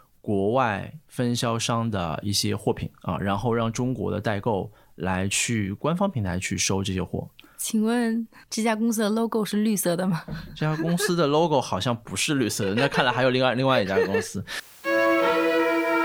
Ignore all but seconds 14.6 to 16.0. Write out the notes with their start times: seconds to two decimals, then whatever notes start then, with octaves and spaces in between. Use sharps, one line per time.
14.85 E4 C#5
15.22 B4
15.59 A#4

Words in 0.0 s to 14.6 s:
国外分销商的一些货品啊，然后让中国的代购来去官方平台去收这些货。请问这家公司的 logo 是绿色的吗？这家公司的 logo 好像不是绿色的，那看来还有另外另外一家公司。